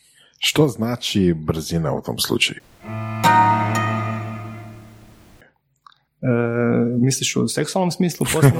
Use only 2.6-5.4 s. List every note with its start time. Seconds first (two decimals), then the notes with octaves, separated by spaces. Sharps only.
2.84 A2 F4
3.24 F#3 D#4 F#4
3.75 D#5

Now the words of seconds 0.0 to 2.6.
Što znači brzina u tom slučaju?